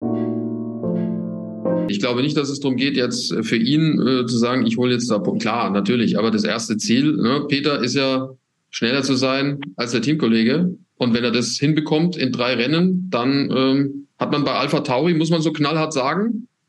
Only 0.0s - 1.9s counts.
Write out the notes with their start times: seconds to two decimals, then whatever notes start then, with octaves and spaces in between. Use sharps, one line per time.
0.02 A#2 A3 D#4 F#4
0.83 A2 F3 A3
1.65 F3 C4 D#4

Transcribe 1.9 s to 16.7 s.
Ich glaube nicht, dass es darum geht, jetzt für ihn äh, zu sagen, ich hole jetzt da, klar, natürlich, aber das erste Ziel, ne, Peter ist ja schneller zu sein als der Teamkollege. Und wenn er das hinbekommt in drei Rennen, dann ähm, hat man bei Alpha Tauri, muss man so knallhart sagen,